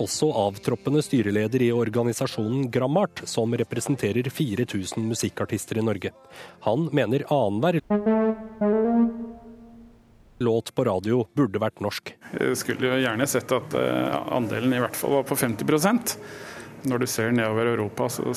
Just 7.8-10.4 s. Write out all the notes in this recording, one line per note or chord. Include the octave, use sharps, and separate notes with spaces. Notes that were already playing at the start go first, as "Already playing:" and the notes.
G#3
A3
G#3
A3
A#3